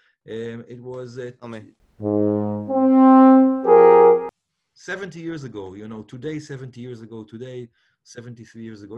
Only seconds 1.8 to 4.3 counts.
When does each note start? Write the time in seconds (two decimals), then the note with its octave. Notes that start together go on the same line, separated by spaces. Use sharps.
2.01 G#2
2.69 C4
3.65 F3 G4 G#4 A#4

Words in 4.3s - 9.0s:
70 years ago, you know, today, 70 years ago, today, 73 years ago.